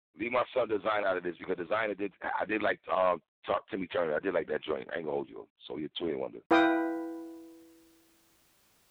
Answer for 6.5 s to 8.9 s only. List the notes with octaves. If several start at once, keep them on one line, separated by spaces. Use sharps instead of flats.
E4 B4 F5 G5 D#6